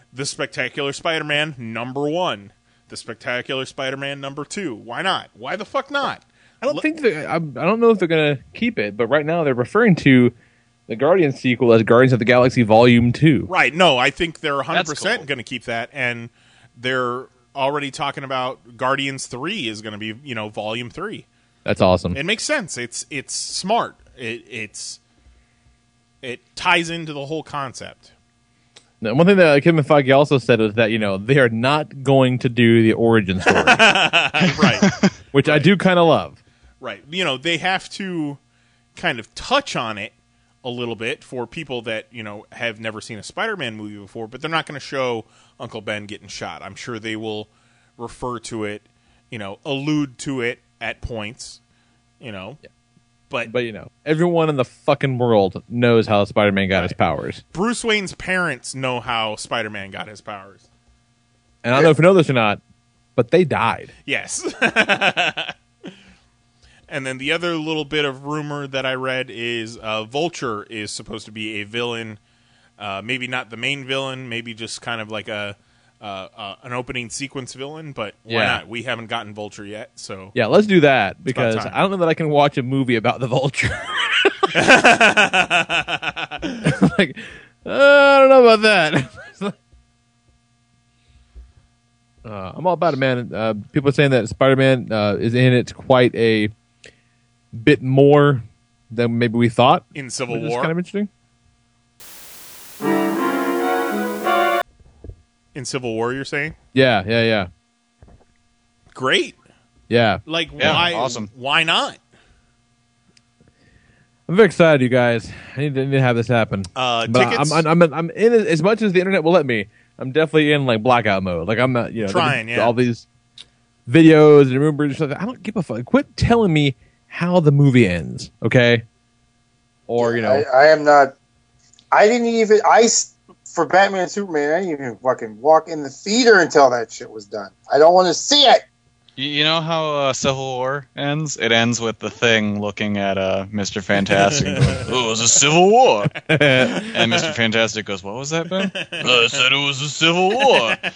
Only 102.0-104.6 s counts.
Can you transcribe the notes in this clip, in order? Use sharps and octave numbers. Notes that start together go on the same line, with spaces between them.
D3 E3 G3 E4 A#5
C4 C#4 E4 F4 A#4
C#4 E4 A#4 F#5
G#3 B4
F4 F#4 C#5 D5 F5 F#5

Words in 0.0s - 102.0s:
the Spectacular Spider-Man number one, the Spectacular Spider-Man number two. Why not? Why the fuck not? I don't think that, I, I don't know if they're gonna keep it, but right now they're referring to the Guardians sequel as Guardians of the Galaxy Volume Two. Right? No, I think they're 100% cool. going to keep that, and they're already talking about Guardians three is going to be you know Volume three. That's awesome. It makes sense. It's it's smart. It it's it ties into the whole concept. Now, one thing that Kevin Feige also said was that you know they are not going to do the origin story, right, which I do kind of love. right. You know they have to kind of touch on it a little bit for people that you know have never seen a Spider-Man movie before, but they're not going to show Uncle Ben getting shot. I'm sure they will refer to it, you know, allude to it at points, you know. But But you know, everyone in the fucking world knows how Spider-Man got his powers, Bruce Wayne's parents know how Spider-Man got his powers. and I don't know if you know this or not, but they died. Yes. and then the other little bit of rumor that I read is uh, Vulture is supposed to be a villain, uh, maybe not the main villain, maybe just kind of like a uh, uh, an opening sequence villain. But why Yeah. not? We haven't gotten Vulture yet, so Yeah, let's do that because. I don't know that I can watch a movie about the Vulture. like, uh, I don't know about that. uh, I'm all about it, man. Uh, people are saying that Spider-Man uh, is in it quite a bit more than maybe we thought. in Civil War, kind of interesting.